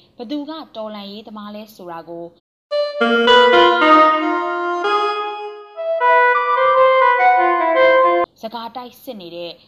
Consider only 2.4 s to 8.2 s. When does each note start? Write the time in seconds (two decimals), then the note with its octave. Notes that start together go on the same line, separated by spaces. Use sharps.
2.72 D5
3.01 A#3
3.27 B4
3.53 F4
3.81 D#4
4.22 F4
4.84 G#4
5.78 E5
6.01 B4
6.35 D6
6.57 C5
6.76 C5
7.01 B4
7.19 F#5
7.39 F4
7.60 E4
7.76 C5
8.04 F4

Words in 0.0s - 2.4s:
ဘသူကတော်လန်ရေးသမားလဲဆိုတာကို